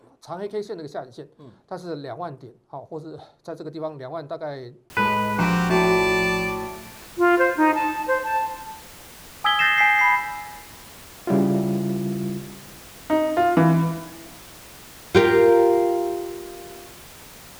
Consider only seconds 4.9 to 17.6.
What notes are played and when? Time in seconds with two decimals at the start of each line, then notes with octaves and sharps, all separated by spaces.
4.97 A2 G#3 A4 B4 A5 B5
5.38 A#1 F3 C4 D4 F#4 G4 G5 A#5
5.70 A2 F#4 D5 A5
7.18 F4
7.39 C5
7.57 D#4
7.75 A5
8.08 C5
8.24 A5
9.44 G#5 D#6 E6 G#6 B6 G7
9.59 G6 A6 A#6 C7 E7
9.78 G#5 B6 C7
9.99 B5 C7
11.27 C#3 G3 E4 F4
13.10 D#4
13.37 F4
13.57 E3
15.15 F4 G4 A#4